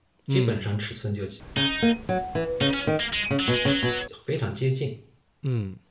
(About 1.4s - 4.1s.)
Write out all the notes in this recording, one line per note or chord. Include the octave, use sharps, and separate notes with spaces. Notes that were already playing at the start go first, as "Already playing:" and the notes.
C#3 D#4
A#3
F#3
E3
C#3 D#4
C#4
D#3
A#3
G#3
C#3
F#3
B2
G#3
C#3 F#3
B2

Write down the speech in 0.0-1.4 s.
基本上尺寸就